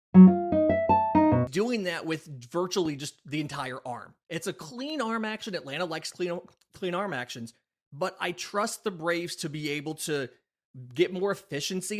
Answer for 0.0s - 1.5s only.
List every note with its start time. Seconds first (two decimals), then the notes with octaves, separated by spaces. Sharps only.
0.14 F#3
0.27 F4
0.52 D#4
0.69 E5
0.89 A5
1.15 D#4
1.32 B2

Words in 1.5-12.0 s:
doing that with virtually just the entire arm. It's a clean arm action. Atlanta likes clean clean arm actions, but I trust the Braves to be able to get more efficiency